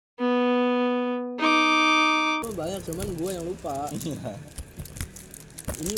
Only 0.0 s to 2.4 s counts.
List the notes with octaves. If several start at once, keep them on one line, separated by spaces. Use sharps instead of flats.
B3
D#4 D6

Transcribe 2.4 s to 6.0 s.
mah banyak cuman gue yang lupa. Iya. Ini